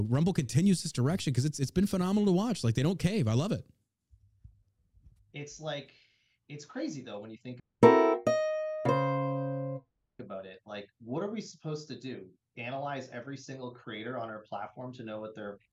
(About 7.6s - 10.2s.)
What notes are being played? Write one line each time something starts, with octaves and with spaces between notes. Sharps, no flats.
C4 E4 F#4 A4 A#4
D#5
C#3 C5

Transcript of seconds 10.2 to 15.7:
about it like what are we supposed to do analyze every single creator on our platform to know what their